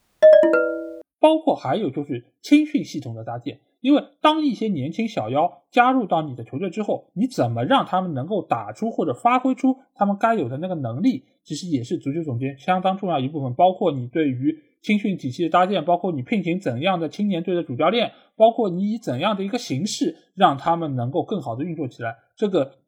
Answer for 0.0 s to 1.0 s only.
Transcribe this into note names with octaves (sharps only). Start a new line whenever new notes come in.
D#5
D5
E4
B4